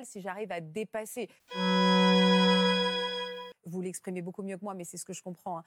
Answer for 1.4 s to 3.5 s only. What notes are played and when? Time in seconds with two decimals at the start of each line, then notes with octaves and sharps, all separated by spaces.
1.54 F#3 B4 G#6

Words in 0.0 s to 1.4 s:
si j'arrive à dépasser.